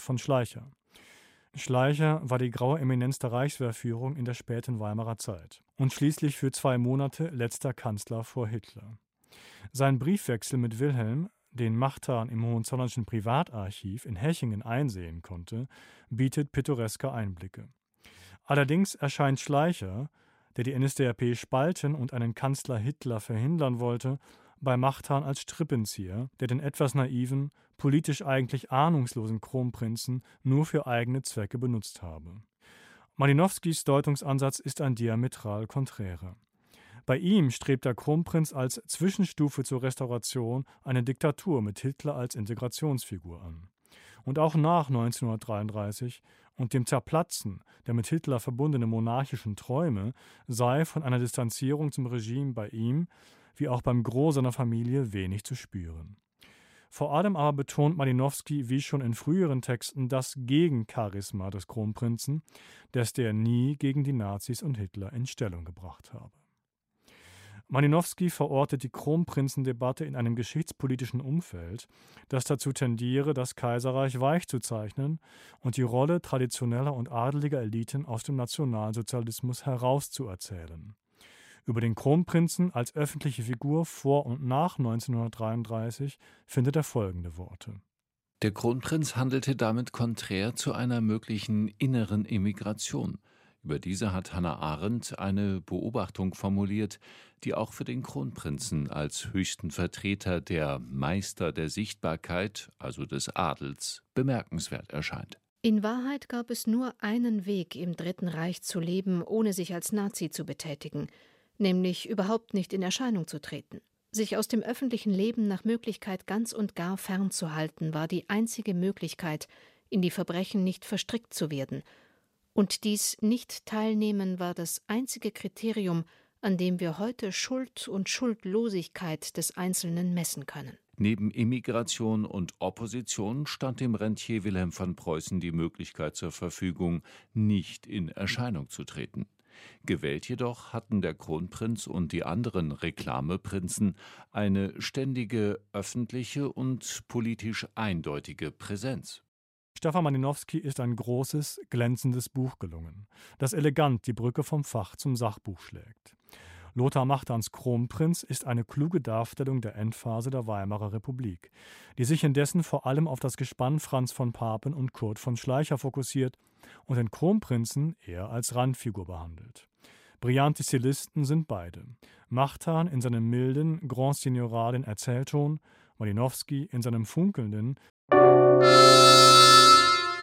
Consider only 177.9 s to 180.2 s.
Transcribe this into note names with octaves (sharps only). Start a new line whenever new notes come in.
C3 D4 F#4 D5
F4 E6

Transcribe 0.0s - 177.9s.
von Schleicher. Schleicher war die graue Eminenz der Reichswehrführung in der späten Weimarer Zeit und schließlich für zwei Monate letzter Kanzler vor Hitler. Sein Briefwechsel mit Wilhelm, den Machtan im Hohenzollernschen Privatarchiv in Hechingen einsehen konnte, bietet pittoreske Einblicke. Allerdings erscheint Schleicher, der die NSDAP spalten und einen Kanzler Hitler verhindern wollte, bei Machtan als Strippenzieher, der den etwas naiven, politisch eigentlich ahnungslosen Kronprinzen nur für eigene Zwecke benutzt habe. Malinowskis Deutungsansatz ist ein diametral konträrer. Bei ihm strebt der Kronprinz als Zwischenstufe zur Restauration eine Diktatur mit Hitler als Integrationsfigur an. Und auch nach 1933 und dem Zerplatzen der mit Hitler verbundenen monarchischen Träume sei von einer Distanzierung zum Regime bei ihm wie auch beim Gros seiner Familie wenig zu spüren. Vor allem aber betont Malinowski wie schon in früheren Texten das Gegencharisma des Kronprinzen, das der nie gegen die Nazis und Hitler in Stellung gebracht habe. Malinowski verortet die Kronprinzendebatte in einem geschichtspolitischen Umfeld, das dazu tendiere, das Kaiserreich weich zu zeichnen und die Rolle traditioneller und adeliger Eliten aus dem Nationalsozialismus herauszuerzählen. Über den Kronprinzen als öffentliche Figur vor und nach 1933 findet er folgende Worte. Der Kronprinz handelte damit konträr zu einer möglichen inneren Emigration. Über diese hat Hannah Arendt eine Beobachtung formuliert, die auch für den Kronprinzen als höchsten Vertreter der Meister der Sichtbarkeit, also des Adels, bemerkenswert erscheint. In Wahrheit gab es nur einen Weg, im Dritten Reich zu leben, ohne sich als Nazi zu betätigen– nämlich überhaupt nicht in Erscheinung zu treten. Sich aus dem öffentlichen Leben nach Möglichkeit ganz und gar fernzuhalten, war die einzige Möglichkeit, in die Verbrechen nicht verstrickt zu werden. Und dies Nicht-Teilnehmen war das einzige Kriterium, an dem wir heute Schuld und Schuldlosigkeit des Einzelnen messen können. Neben Immigration und Opposition stand dem Rentier Wilhelm von Preußen die Möglichkeit zur Verfügung, nicht in Erscheinung zu treten. Gewählt jedoch hatten der Kronprinz und die anderen Reklameprinzen eine ständige öffentliche und politisch eindeutige Präsenz. Stefan Malinowski ist ein großes, glänzendes Buch gelungen, das elegant die Brücke vom Fach zum Sachbuch schlägt. Lothar Machtans Kronprinz ist eine kluge Darstellung der Endphase der Weimarer Republik, die sich indessen vor allem auf das Gespann Franz von Papen und Kurt von Schleicher fokussiert und den Kronprinzen eher als Randfigur behandelt. Brillante Stilisten sind beide. Machtan in seinem milden, grand signorialen Erzählton, Malinowski in seinem funkelnden,